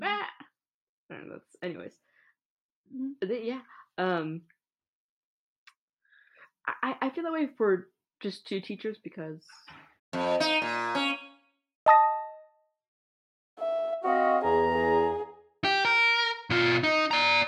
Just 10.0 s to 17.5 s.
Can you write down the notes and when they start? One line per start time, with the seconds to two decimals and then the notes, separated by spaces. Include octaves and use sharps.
10.13 F2
10.40 D#4
10.62 A#2
10.95 C#4
11.86 D#5 A5 D#6 A#6
13.59 E5
14.05 C4 F#4 D#5 F5
14.44 E2 G#4 A#5
14.72 G#4
15.64 G4
15.85 A#4
16.50 B2 F4
16.83 D#4
17.11 D5 A#5